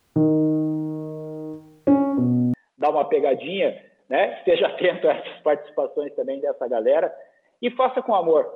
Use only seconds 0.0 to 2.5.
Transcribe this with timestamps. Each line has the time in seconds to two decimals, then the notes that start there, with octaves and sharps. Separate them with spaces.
0.16 D#3
1.87 C#4
2.17 B2